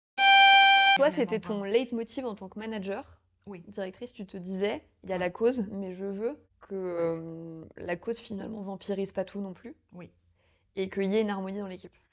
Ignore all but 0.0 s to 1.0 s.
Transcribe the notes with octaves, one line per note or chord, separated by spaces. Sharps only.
G5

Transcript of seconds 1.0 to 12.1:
Toi, c'était ton leitmotiv en tant que manager? Oui. directrice, tu te disais, il y a la cause, mais je veux que la cause finalement vampirise pas tout non plus. Oui. Et qu'il y ait une harmonie dans l'équipe